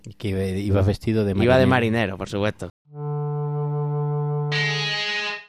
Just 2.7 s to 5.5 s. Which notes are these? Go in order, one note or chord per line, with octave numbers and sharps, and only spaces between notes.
D3
G#3